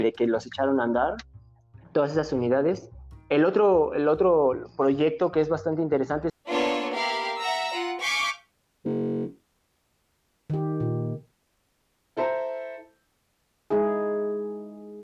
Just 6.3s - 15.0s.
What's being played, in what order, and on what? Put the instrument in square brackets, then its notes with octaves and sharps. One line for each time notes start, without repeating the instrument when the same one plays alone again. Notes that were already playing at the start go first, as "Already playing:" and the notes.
[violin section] A#3 B3 D4 F4 A4 C#5
E4 G4 A#4 F5
E5 F#5 A#5 E6
F4 F#5
F5 G#5 C#6 D6 G6 B6
[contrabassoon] F#1
[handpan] D#3 G4
A#2
[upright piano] E4 A4 C5 E5 A5 A#5
[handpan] G#3 D#4 E4 G#4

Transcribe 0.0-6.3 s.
de que los echaron a andar, todas esas unidades. El otro, el otro proyecto que es bastante interesante